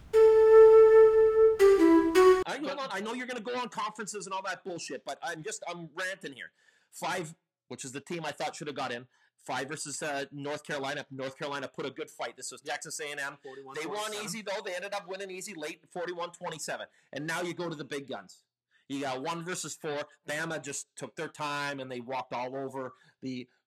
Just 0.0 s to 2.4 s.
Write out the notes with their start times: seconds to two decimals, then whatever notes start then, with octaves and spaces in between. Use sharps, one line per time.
0.13 A4
1.60 G4
1.79 E4
2.15 F#4